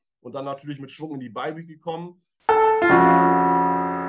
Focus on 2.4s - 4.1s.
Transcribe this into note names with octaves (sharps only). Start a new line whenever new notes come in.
A4
F4
F2 C#3 F3 F#4